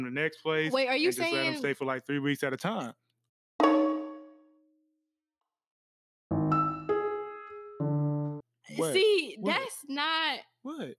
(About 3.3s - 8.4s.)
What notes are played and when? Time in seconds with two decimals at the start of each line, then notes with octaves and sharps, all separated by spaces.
3.60 D#4 C#5
6.31 G#1
6.52 E6
6.89 G#4
7.80 D3